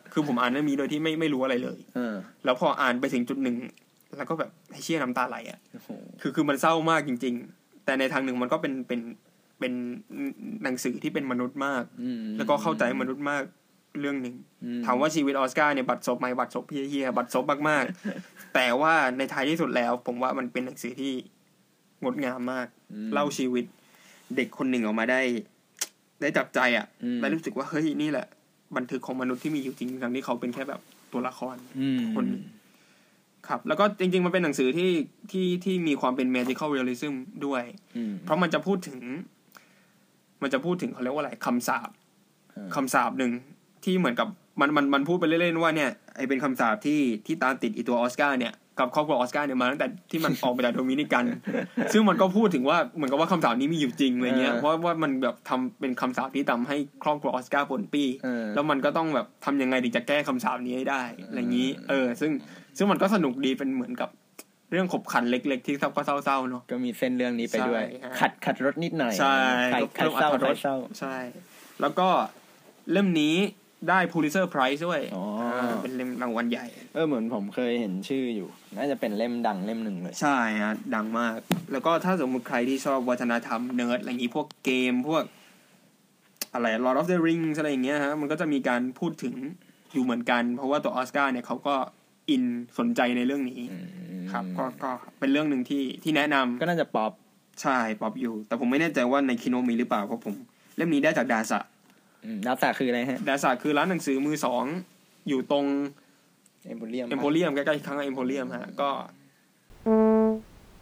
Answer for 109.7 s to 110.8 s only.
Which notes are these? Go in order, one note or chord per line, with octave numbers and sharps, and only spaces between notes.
A3